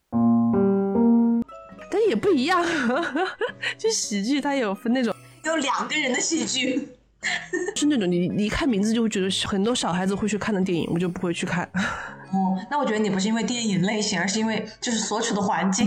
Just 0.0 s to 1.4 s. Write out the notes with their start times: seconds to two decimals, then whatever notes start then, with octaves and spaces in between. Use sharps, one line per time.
0.13 A#2
0.53 G3
0.95 A#3